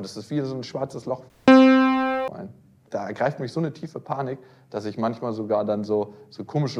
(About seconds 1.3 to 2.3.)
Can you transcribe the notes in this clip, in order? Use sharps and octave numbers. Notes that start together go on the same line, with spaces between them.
C4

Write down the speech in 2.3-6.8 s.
rein. Da ergreift mich so eine tiefe Panik, dass ich manchmal sogar dann so, so komische